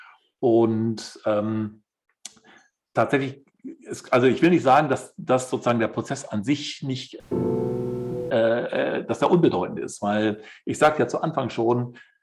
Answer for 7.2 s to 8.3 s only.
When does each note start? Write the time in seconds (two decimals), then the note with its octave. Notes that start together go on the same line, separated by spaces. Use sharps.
7.31 C#2 B2 F#3 A4
8.09 E3